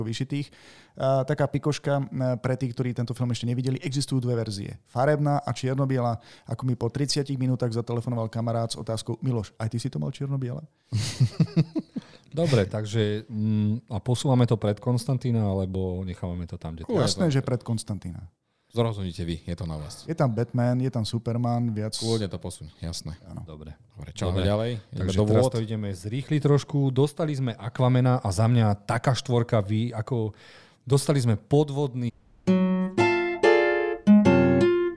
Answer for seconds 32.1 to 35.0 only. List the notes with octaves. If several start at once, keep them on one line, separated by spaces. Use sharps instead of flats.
F#3
F4 E5 F5 A5
F4 G#4 A4 D5 F5
G#3
F#2 C3 F4 C#5 A5
F4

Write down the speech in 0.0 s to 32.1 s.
vyšitých. A taká pikoška pre tých, ktorí tento film ešte nevideli, existujú dve verzie. Farebná a čierno-biela. Ako mi po 30 minútach zatelefonoval kamarát s otázkou Miloš, aj ty si to mal čierno-biele? Dobre, takže mm, a posúvame to pred Konstantína, alebo nechávame to tam, kde Jasné, že pred Konstantína. Zrozumíte vy, je to na vás. Je tam Batman, je tam Superman, viac... Kľudne to posuň, jasné. Ano. Dobre. Dobre, čo Dobre. ďalej? Takže do teraz to ideme zrýchli trošku. Dostali sme Aquamena a za mňa taká štvorka vy, ako Dostali sme podvodný